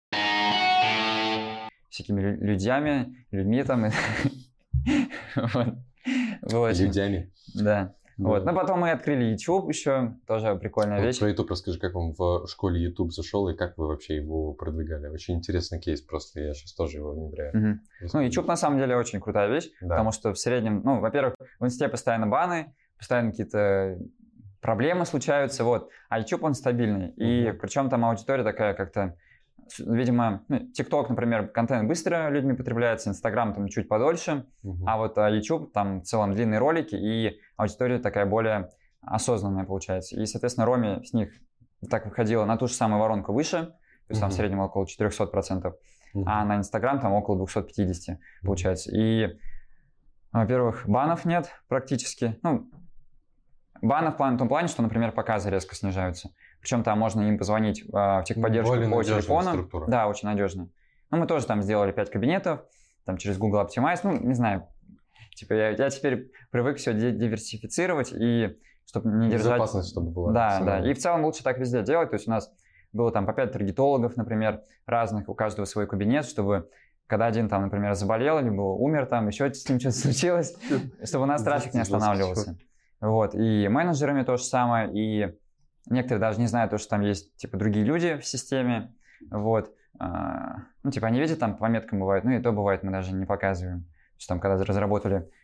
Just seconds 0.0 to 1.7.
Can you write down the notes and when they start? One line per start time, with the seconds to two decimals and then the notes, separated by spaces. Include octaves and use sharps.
0.13 G#2 D#4
0.52 F#4
0.82 A2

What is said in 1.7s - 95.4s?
всякими лю- людьми, людьми там. и- Вот. Да. Вот. Ну, потом мы открыли YouTube еще, тоже прикольная Вот вещь. про YouTube расскажи, как он в школе YouTube зашел и как вы вообще его продвигали. Очень интересный кейс просто, я сейчас тоже его внедряю. Мгм. Ну, YouTube на самом деле очень крутая вещь, Да. потому что в среднем, ну, во-первых, в инсте постоянно баны, постоянно какие-то проблемы случаются, вот. А YouTube, он стабильный. И Мгм. причем там аудитория такая как-то, видимо, ну, TikTok, например, контент быстро людьми потребляется, Instagram там чуть подольше, Мгм. а вот а, YouTube там в целом длинные ролики, и аудитория такая более осознанная получается. И, соответственно, Роме с них так выходило на ту же самую воронку выше, то есть там в среднем около 400%, Мгм. а на Инстаграм там около 250 получается. И, во-первых, банов нет практически. Ну, банов в плане- в том плане, что, например, показы резко снижаются. Причем там можно им позвонить э, в техподдержку Более по телефону. структура. Да, очень надежно. Ну, мы тоже там сделали 5 кабинетов, там через Google Optimize, ну, не знаю. Типа я, я теперь привык все диверсифицировать, и чтобы не держать... Безопасность, чтобы была. Да, да. И в целом лучше так везде делать. То есть у нас было там по 5 таргетологов, например, разных, у каждого свой кабинет, чтобы когда один там, например, заболел, либо умер там, еще с ним что-то случилось, чтобы у нас трафик не останавливался. Вот. И менеджерами то же самое, и некоторые даже не знают, то, что там есть, типа, другие люди в системе. Вот. А, Ну, типа, они видят, там по меткам бывает, ну, и то бывает, мы даже не показываем. То есть там, когда разработали